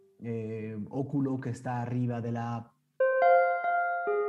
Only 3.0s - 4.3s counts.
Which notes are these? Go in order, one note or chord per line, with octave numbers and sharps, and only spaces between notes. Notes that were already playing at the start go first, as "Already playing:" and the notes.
Already playing: C5
F5
F5
G#4